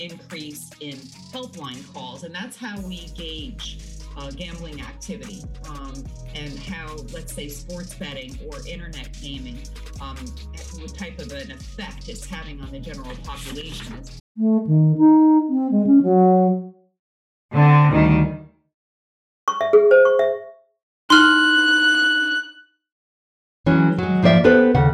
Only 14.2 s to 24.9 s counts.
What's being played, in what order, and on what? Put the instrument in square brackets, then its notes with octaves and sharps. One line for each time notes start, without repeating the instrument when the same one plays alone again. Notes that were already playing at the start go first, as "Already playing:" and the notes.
[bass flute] A3
D#3
D#4
C4
G#3
C#4
F#3
[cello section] D3 C4
D2 D#3 G3
[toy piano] C#6
E5
G#4
C5
C#6
E5
[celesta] D#4 E4 [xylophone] C6 F6 [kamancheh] F#6
[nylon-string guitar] E3 F#3 G#3 C#4
F#3 G#3
G#2 F3 A#3 D5 E5
B3 G4 A4 B4 C5
D#2 C#3 F#5